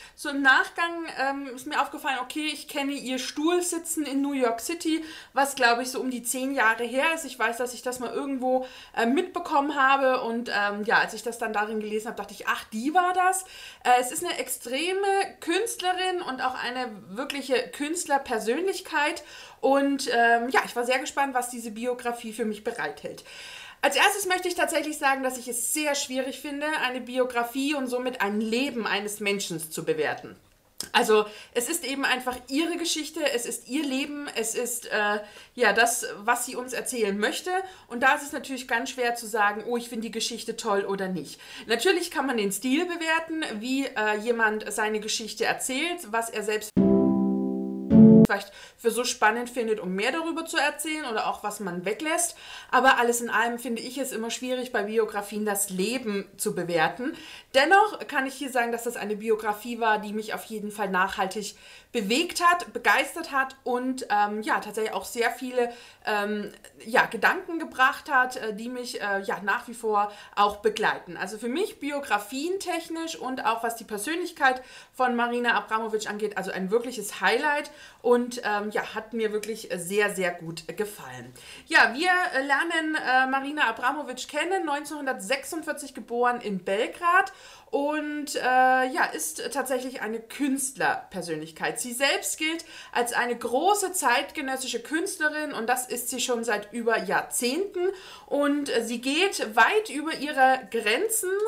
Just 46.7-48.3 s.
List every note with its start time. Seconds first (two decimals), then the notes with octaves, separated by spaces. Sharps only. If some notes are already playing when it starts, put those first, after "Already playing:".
46.77 G3 C4 E4
47.90 D3 F3 A3 C#4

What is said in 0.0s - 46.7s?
So im Nachgang ähm, ist mir aufgefallen, okay, ich kenne ihr Stuhlsitzen in New York City, was glaube ich so um die zehn Jahre her ist. Ich weiß, dass ich das mal irgendwo äh, mitbekommen habe und ähm, ja, als ich das dann darin gelesen habe, dachte ich, ach, die war das. Äh, es ist eine extreme Künstlerin und auch eine wirkliche Künstlerpersönlichkeit und ähm, ja, ich war sehr gespannt, was diese Biografie für mich bereithält. Als erstes möchte ich tatsächlich sagen, dass ich es sehr schwierig finde, eine Biografie und somit ein Leben eines Menschen zu bewerten. Also es ist eben einfach ihre Geschichte, es ist ihr Leben, es ist äh, ja das, was sie uns erzählen möchte. Und da ist es natürlich ganz schwer zu sagen, oh, ich finde die Geschichte toll oder nicht. Natürlich kann man den Stil bewerten, wie äh, jemand seine Geschichte erzählt, was er selbst